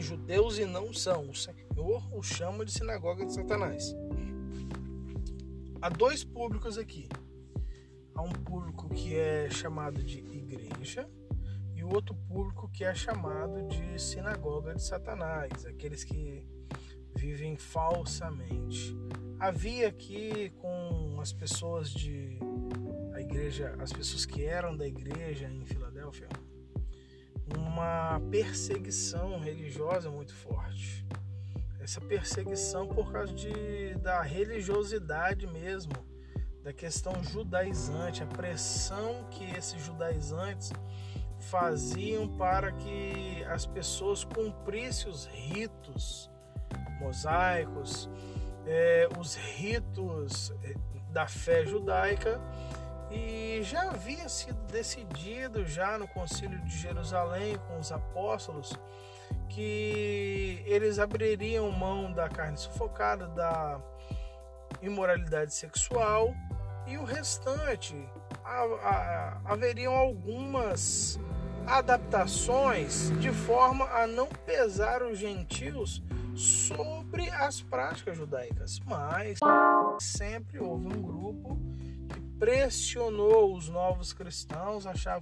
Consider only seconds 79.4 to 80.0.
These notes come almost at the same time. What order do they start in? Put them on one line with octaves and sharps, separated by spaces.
D4 G#3 F4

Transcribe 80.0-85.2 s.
sempre houve um grupo que pressionou os novos cristãos, achava